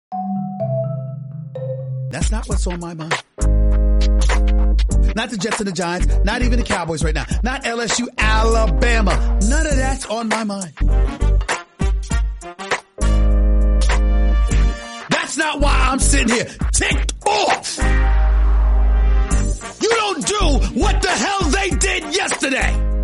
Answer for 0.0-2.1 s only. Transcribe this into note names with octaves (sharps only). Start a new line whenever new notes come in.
G3 F#5
D#3
C3 E5
D#3
D#3
D#3
C3 C5
C3